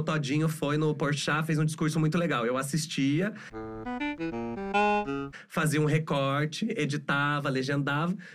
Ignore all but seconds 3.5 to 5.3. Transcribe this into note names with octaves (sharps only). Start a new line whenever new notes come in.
A2
B3
D4
E3
A#2
G3
G#3
C#3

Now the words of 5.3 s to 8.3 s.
fazia um recorte, editava, legendava,